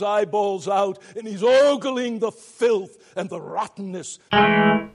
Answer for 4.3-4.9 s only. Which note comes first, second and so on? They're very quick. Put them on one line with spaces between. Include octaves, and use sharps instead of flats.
G#3 A3 E3